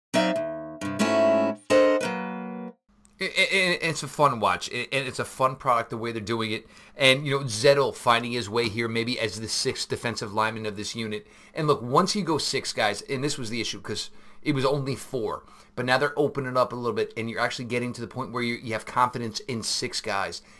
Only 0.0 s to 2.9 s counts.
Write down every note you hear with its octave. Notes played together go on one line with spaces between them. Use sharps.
F#3 C4 D#4 D5 E5 F5
D#2
G2 C3
G#2 A3 C#4 E4 F#4
D4 A4 A#4 C5 D#5 F#5
F#3 A#3 B4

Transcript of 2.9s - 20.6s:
It's a fun watch, and it's a fun product the way they're doing it. And you know, Zettel finding his way here, maybe as the sixth defensive lineman of this unit. And look, once you go six guys, and this was the issue because it was only four, but now they're opening up a little bit, and you're actually getting to the point where you, you have confidence in six guys,